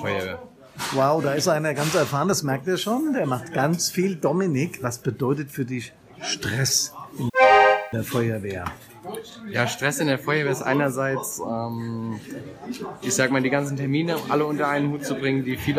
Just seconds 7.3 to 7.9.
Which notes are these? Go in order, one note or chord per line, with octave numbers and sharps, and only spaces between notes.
G#4 C5 D#5 G5 A#5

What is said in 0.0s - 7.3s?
Feuerwehr. Wow, da ist einer ganz erfahren, das merkt ihr schon. Der macht ganz viel. Dominik, was bedeutet für dich Stress in